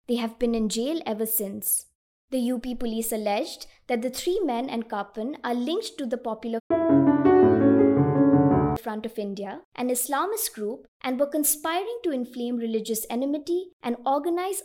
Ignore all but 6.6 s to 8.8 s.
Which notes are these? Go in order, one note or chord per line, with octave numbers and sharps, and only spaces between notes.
E4
C#3
D4
F#4
A2
C#4
G#4
D3
C#4
D3
D2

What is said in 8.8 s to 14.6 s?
Front of India, an Islamist group, and were conspiring to inflame religious enmity and organize